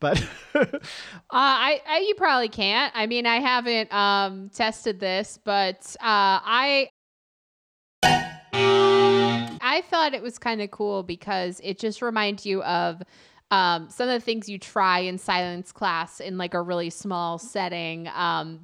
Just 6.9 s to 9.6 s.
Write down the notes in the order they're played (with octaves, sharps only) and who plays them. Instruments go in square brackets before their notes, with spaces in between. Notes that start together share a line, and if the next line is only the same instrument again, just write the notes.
[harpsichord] F#5 G#5 A#5
[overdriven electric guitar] A#2 [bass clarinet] G4